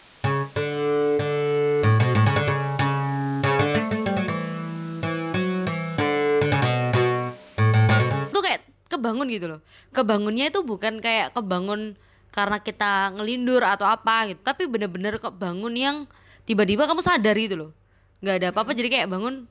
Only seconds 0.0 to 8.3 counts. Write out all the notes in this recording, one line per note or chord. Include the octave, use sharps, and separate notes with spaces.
C#3
D3
D3
A2
B2
A2
C#3
D3
C#3
C#3
C#3
D3
A3
A3
G3
F#3
E3
E3
F#3
E3
D3
D3
C#3
B2
B2
A2
A2
A2
B2
C#3